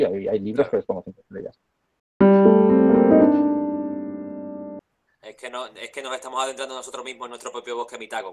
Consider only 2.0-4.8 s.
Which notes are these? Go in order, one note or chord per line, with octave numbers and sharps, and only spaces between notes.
G3
A3
C4
A#3
C4
D#4
D4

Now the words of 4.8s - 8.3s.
Es que, no, es que nos estamos adentrando nosotros mismos en nuestro propio bosque mitago